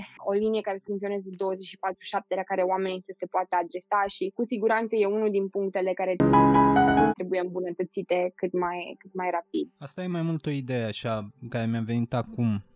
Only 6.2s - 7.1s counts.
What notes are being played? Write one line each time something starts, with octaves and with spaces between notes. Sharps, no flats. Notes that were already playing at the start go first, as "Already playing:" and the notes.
Already playing: C#2 C#3 E3 G#3
G#5 B5
G#5 B5
F#5
F#5
D#3 A3 G#5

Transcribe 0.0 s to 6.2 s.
o linie care să funcționeze 24-7 la care oamenii să se poată adresa și cu siguranță e unul din punctele care